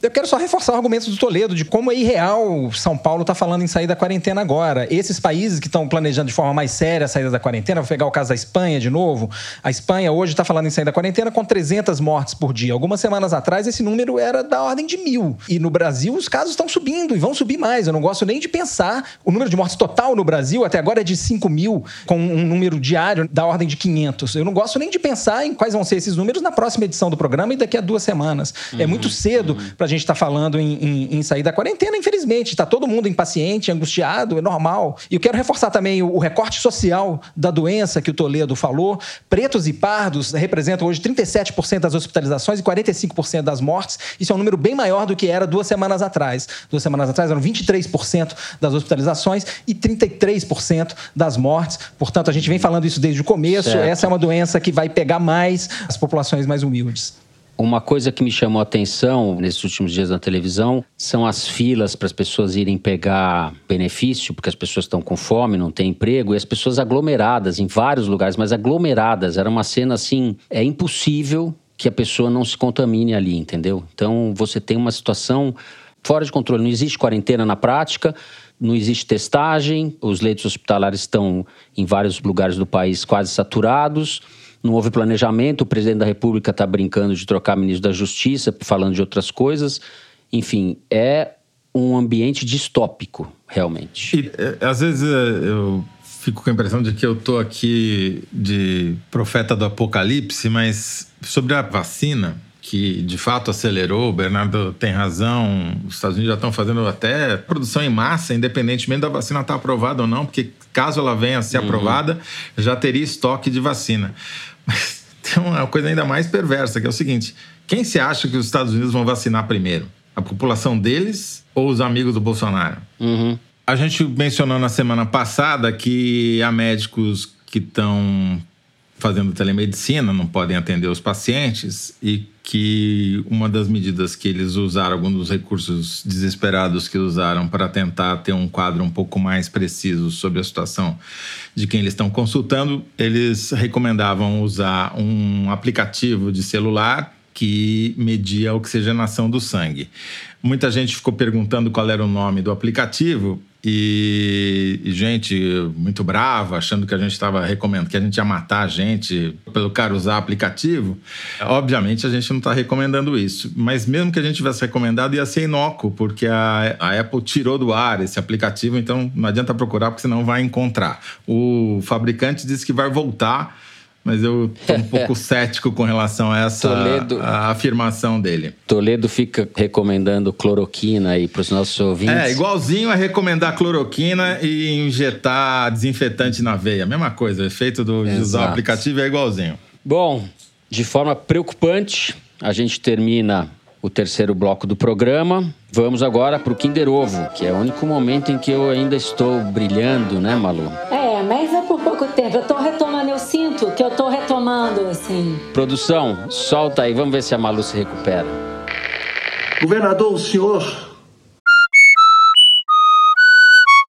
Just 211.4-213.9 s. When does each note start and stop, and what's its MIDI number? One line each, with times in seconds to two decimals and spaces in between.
211.47 211.65 89
211.74 211.93 97
211.96 212.35 88
212.36 212.58 102
212.69 213.13 87
213.16 213.64 90
213.67 213.80 85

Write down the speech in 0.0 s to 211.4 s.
eu quero só reforçar o argumento do Toledo de como é irreal São Paulo está falando em sair da quarentena agora. Esses países que estão planejando de forma mais séria a saída da quarentena, vou pegar o caso da Espanha de novo. A Espanha hoje está falando em sair da quarentena com 300 mortes por dia. Algumas semanas atrás esse número era da ordem de mil. E no Brasil os casos estão subindo e vão subir mais. Eu não gosto nem de pensar. O número de mortes total no Brasil até agora é de 5 mil, com um número diário da ordem de 500. Eu não gosto nem de pensar em quais vão ser esses números na próxima edição do programa e daqui a duas semanas. Uhum, é muito cedo uhum. para gente está falando em, em, em, sair da quarentena, infelizmente. Está todo mundo impaciente, angustiado, é normal. E eu quero reforçar também o, o recorte social da doença que o Toledo falou. Pretos e pardos representam hoje 37% das hospitalizações e 45% das mortes. Isso é um número bem maior do que era duas semanas atrás. Duas semanas atrás eram 23% das hospitalizações e 33% das mortes. Portanto, a gente vem falando isso desde o começo. Certo. Essa é uma doença que vai pegar mais as populações mais humildes. Uma coisa que me chamou a atenção nesses últimos dias na televisão são as filas para as pessoas irem pegar benefício, porque as pessoas estão com fome, não têm emprego, e as pessoas aglomeradas em vários lugares, mas aglomeradas. Era uma cena assim, é impossível que a pessoa não se contamine ali, entendeu? Então você tem uma situação fora de controle. Não existe quarentena na prática, não existe testagem, os leitos hospitalares estão em vários lugares do país quase saturados não houve planejamento, o presidente da República está brincando de trocar ministro da Justiça, falando de outras coisas. Enfim, é um ambiente distópico, realmente. E, é, às vezes é, eu fico com a impressão de que eu estou aqui de profeta do apocalipse, mas sobre a vacina, que de fato acelerou, o Bernardo tem razão, os Estados Unidos já estão fazendo até produção em massa, independentemente da vacina estar tá aprovada ou não, porque caso ela venha a ser uhum. aprovada, já teria estoque de vacina. Mas tem uma coisa ainda mais perversa, que é o seguinte: quem se acha que os Estados Unidos vão vacinar primeiro? A população deles ou os amigos do Bolsonaro? Uhum. A gente mencionou na semana passada que há médicos que estão fazendo telemedicina, não podem atender os pacientes e que uma das medidas que eles usaram, alguns dos recursos desesperados que usaram para tentar ter um quadro um pouco mais preciso sobre a situação de quem eles estão consultando, eles recomendavam usar um aplicativo de celular que media a oxigenação do sangue. Muita gente ficou perguntando qual era o nome do aplicativo e, e, gente muito brava, achando que a gente estava recomendando, que a gente ia matar a gente pelo cara usar aplicativo. Obviamente a gente não está recomendando isso, mas mesmo que a gente tivesse recomendado, ia ser inócuo, porque a, a Apple tirou do ar esse aplicativo, então não adianta procurar, porque senão vai encontrar. O fabricante disse que vai voltar mas eu tô um pouco cético com relação a essa Toledo, a afirmação dele. Toledo fica recomendando cloroquina aí para os nossos ouvintes. É, igualzinho a recomendar cloroquina e injetar desinfetante na veia. Mesma coisa, o efeito do, de usar o aplicativo é igualzinho. Bom, de forma preocupante, a gente termina o terceiro bloco do programa. Vamos agora para o Kinder Ovo, que é o único momento em que eu ainda estou brilhando, né, Malu? É, mas é por pouco tempo. Eu estou retomando, eu sinto que eu estou retomando, assim. Produção, solta aí, vamos ver se a Malu se recupera. Governador, o senhor